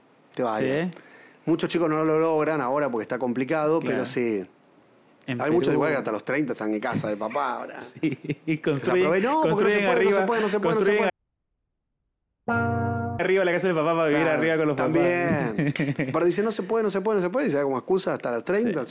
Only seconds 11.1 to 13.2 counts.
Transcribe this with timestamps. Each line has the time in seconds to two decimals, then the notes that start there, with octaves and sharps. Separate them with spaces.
12.48 G2 B2 A#3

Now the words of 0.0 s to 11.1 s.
te vayas. Muchos chicos no lo logran ahora porque está complicado, Claro. pero sí. En Hay muchos igual que hasta los 30 están en casa del papá ahora. Sí, y construyen, no, porque no construyen se puede, no arriba, se puede, no se puede, no se puede.